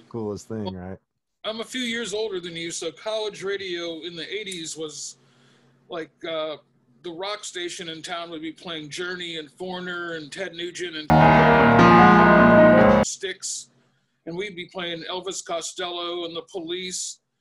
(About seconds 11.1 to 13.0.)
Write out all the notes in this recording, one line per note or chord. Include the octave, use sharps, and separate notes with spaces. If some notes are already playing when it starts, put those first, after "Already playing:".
Already playing: D#2 C#5 D#5 F5 F#5 G#5
C2 G#5
A#3
A#2
F3
G#5
G#3 F#5
C2
D#5
A#2
D#5
D#4
C5
C#2 C#5